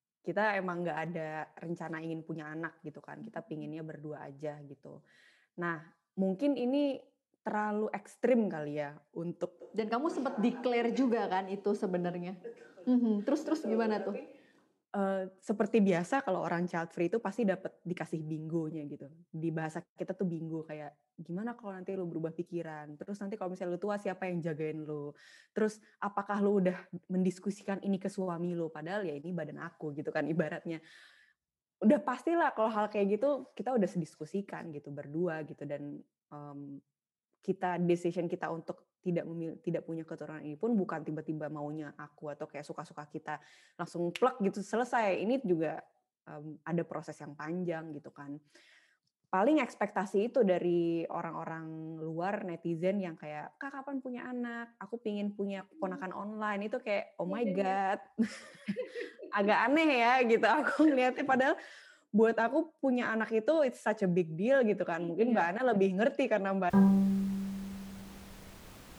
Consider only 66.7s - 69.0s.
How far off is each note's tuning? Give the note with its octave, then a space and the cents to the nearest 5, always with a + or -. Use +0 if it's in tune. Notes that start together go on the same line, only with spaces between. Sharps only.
G3 -10